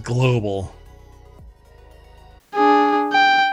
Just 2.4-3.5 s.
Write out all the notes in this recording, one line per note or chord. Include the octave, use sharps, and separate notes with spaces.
D4 G#4
G5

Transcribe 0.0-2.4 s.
global.